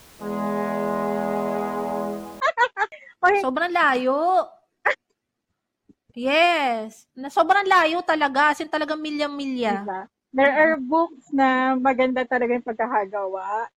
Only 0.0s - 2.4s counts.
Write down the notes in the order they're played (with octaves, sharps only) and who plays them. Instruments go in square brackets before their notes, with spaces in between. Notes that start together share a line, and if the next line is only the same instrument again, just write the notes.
[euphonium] E2 [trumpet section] G#3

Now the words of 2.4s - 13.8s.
okay. Sobrang layo. Yes. Na sobrang layo talaga. As in talagang milya-milya. Diba? There are books na maganda talaga yung pagkakagawa.